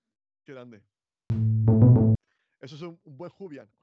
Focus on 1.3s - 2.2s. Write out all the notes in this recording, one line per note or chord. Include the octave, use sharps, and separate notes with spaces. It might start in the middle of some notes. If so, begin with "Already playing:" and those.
Already playing: A2
A2
B2
A2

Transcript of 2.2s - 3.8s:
Eso es un, un buen Jubian.